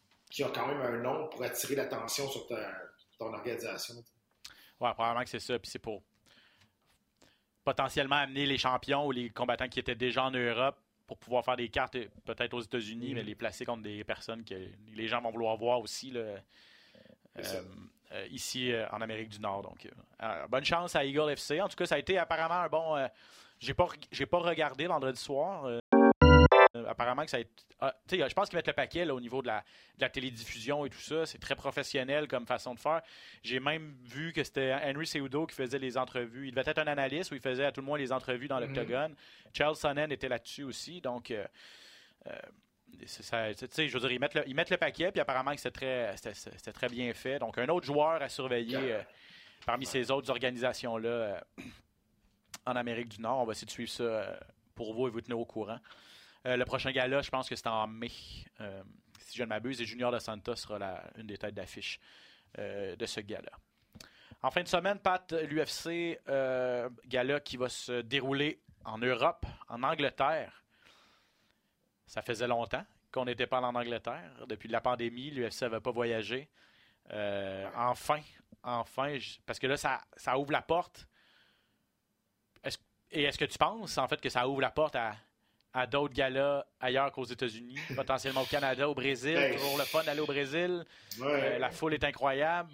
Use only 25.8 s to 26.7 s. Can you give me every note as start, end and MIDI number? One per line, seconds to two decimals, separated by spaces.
25.92 26.11 58
25.92 26.11 61
25.92 26.11 67
26.22 26.46 39
26.22 26.46 50
26.22 26.46 59
26.22 26.46 71
26.22 26.46 89
26.52 26.67 67
26.52 26.67 71
26.52 26.67 72
26.52 26.67 74
26.52 26.67 76
26.52 26.67 81